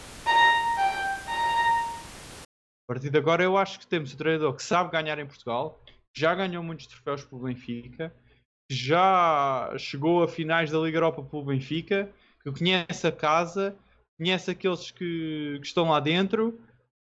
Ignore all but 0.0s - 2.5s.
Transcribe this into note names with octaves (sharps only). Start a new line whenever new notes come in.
A#5
G5
A#5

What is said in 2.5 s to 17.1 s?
a partir de agora eu acho que temos o treinador que sabe ganhar em Portugal, que já ganhou muitos troféus pelo Benfica, que já chegou a finais da Liga Europa pelo Benfica, que conhece a casa, conhece aqueles que, que estão lá dentro.